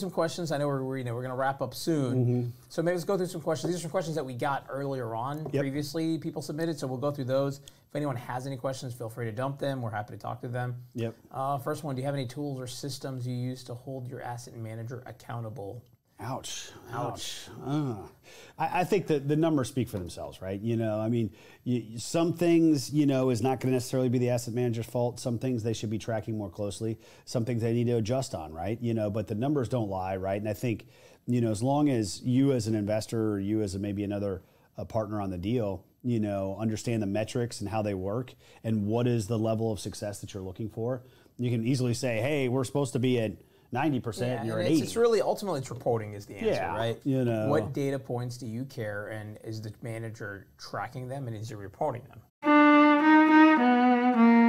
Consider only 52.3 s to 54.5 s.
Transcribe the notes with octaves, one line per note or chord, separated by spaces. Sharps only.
D4
D#4
D#4
B3
A#3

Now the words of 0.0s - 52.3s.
some questions. I know we're, we're you know we're going to wrap up soon. Mm-hmm. So maybe let's go through some questions. These are some questions that we got earlier on previously. People submitted, so we'll go through those. If anyone has any questions, feel free to dump them. We're happy to talk to them. Yep. Uh, first one: Do you have any tools or systems you use to hold your asset manager accountable? Ouch. Ouch. Uh. I, I think that the numbers speak for themselves, right? You know, I mean, you, some things, you know, is not going to necessarily be the asset manager's fault. Some things they should be tracking more closely. Some things they need to adjust on, right? You know, but the numbers don't lie, right? And I think, you know, as long as you as an investor or you as a, maybe another a partner on the deal, you know, understand the metrics and how they work and what is the level of success that you're looking for, you can easily say, hey, we're supposed to be at 90% Yeah, and you're at it's, 80. it's really ultimately it's reporting is the answer, Yeah, right? you know. what data points do you care, and is the manager tracking them, and is he reporting them?